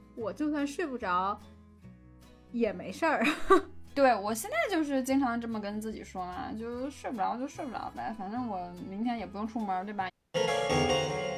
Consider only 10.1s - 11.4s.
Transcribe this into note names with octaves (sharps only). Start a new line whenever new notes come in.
E3 F3 A3 A#4
C#5 D5 E5 F5 G#5
E2 D3 D#4 G4 D#5 C#6
F4 F#4 C5 A#5
F#3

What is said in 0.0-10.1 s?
我就算睡不着也没事儿。对我现在就是经常这么跟自己说嘛，就睡不着就睡不着呗，反正我明天也不用出门，对吧？